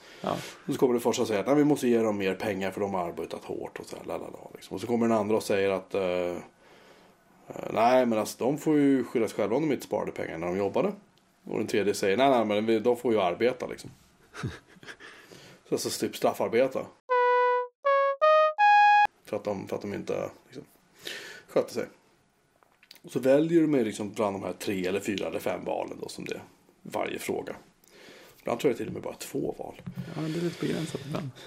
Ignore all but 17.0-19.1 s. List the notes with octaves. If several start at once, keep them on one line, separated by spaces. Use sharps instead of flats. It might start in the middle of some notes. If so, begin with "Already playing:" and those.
B4
C#5
D#5
G#5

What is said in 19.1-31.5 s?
för att de, för att de inte liksom, sköter sig. Och så väljer de ju liksom bland de här tre eller fyra eller fem valen då som det är varje fråga. Ibland tror jag till och med bara två val. ja, det är lite begränsat ibland.